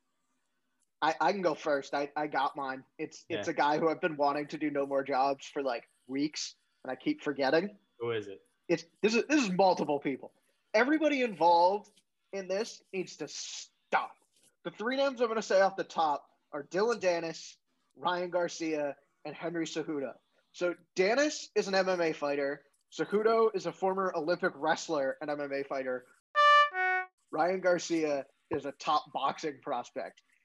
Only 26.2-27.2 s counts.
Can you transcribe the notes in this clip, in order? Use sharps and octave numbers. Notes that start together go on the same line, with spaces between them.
D5
F#4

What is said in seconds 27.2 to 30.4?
Ryan Garcia is a top boxing prospect.